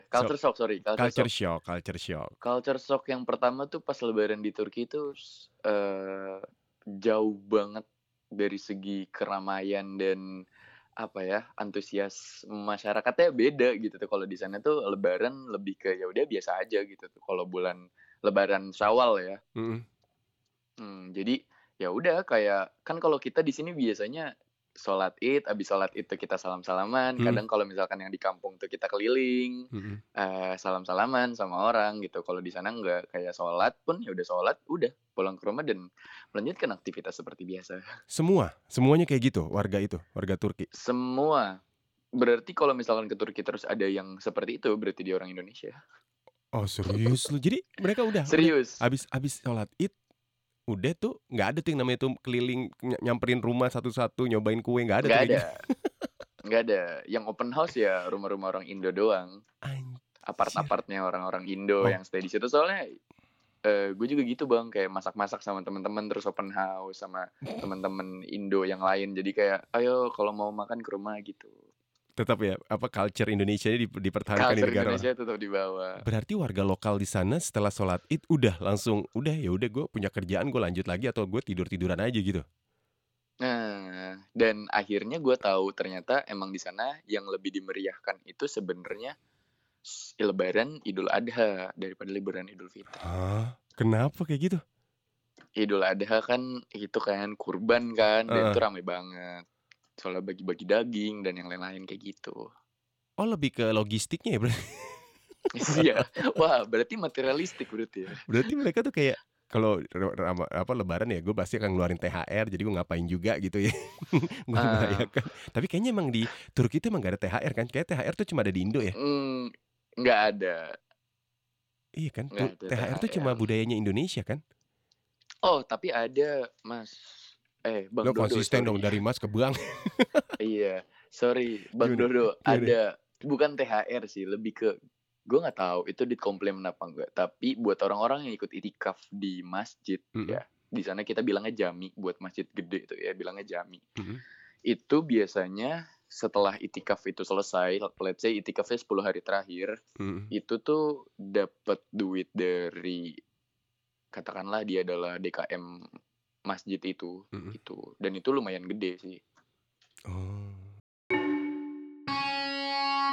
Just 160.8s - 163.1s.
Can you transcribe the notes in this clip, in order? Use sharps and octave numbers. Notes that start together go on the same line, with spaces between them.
D4 F#4
C#4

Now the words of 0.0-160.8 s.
culture shock sorry culture, culture shock shock, culture shock. culture shock yang pertama tuh pas lebaran di Turki itu eh jauh banget dari segi keramaian dan apa ya antusias masyarakatnya beda gitu tuh kalau di sana tuh lebaran lebih ke ya udah biasa aja gitu tuh kalau bulan lebaran Syawal ya Mm-mm. Hmm, jadi ya udah kayak kan kalau kita di sini biasanya sholat id abis sholat id tuh kita salam salaman Hmm. kadang kalau misalkan yang di kampung tuh kita keliling Mm-mm. eh salam salaman sama orang gitu kalau di sana nggak kayak sholat pun ya udah sholat udah pulang ke rumah dan melanjutkan aktivitas seperti biasa Semua, semuanya kayak gitu warga itu, warga Turki. semua berarti kalau misalkan ke Turki terus ada yang seperti itu berarti dia orang Indonesia Oh serius lu? Jadi mereka udah, udah serius abis abis sholat id udah tuh nggak ada tuh yang namanya tuh keliling ny- nyamperin rumah satu-satu nyobain kue nggak ada nggak ada. Nggak ada. Yang open house ya rumah-rumah orang Indo doang. An- apart-apartnya orang-orang Indo Oh. yang stay di situ. Soalnya eh gue juga gitu bang. Kayak masak-masak sama teman-teman terus open house sama teman-teman Indo yang lain. Jadi kayak ayo kalau mau makan ke rumah gitu tetap ya apa culture Indonesia ini di- dipertahankan di culture negara Indonesia tetap dibawa Berarti warga lokal di sana setelah sholat id udah langsung udah ya udah gue punya kerjaan gue lanjut lagi atau gue tidur tiduran aja gitu. nah dan akhirnya gue tahu ternyata emang di sana yang lebih dimeriahkan itu sebenarnya Lebaran Idul Adha daripada Lebaran Idul Fitri Hah? Kenapa kayak gitu? Idul Adha kan itu kan kurban kan dan Heeh. itu rame banget soalnya bagi-bagi daging dan yang lain-lain kayak gitu Oh lebih ke logistiknya ya berarti. Iya. Wah, berarti materialistik berarti ya. Berarti mereka tuh kayak kalau apa lebaran ya gue pasti akan ngeluarin THR jadi gue ngapain juga gitu ya gue Ah. merayakan tapi kayaknya emang di Turki itu emang gak ada THR kan kayak THR tuh cuma ada di Indo ya Hmm, nggak ada. iya kan Nggak ada THR tuh cuma THR. budayanya Indonesia kan Oh, tapi ada, Mas. Eh, Bang lo Dodo. konsisten sorry. dong dari Mas ke Bang Iya, sorry, Bang Gimana? Dodo. Gimana? Ada bukan THR sih, lebih ke gue nggak tahu itu di komplain apa enggak. Tapi buat orang-orang yang ikut itikaf di masjid Mm-mm. ya, di sana kita bilangnya jami buat masjid gede itu ya bilangnya jami. Mhm. Itu biasanya setelah itikaf itu selesai, let's say itikafnya 10 hari terakhir, Mhm. itu tuh dapat duit dari katakanlah dia adalah DKM masjid itu Mhm. gitu. Dan itu lumayan gede sih. Oh,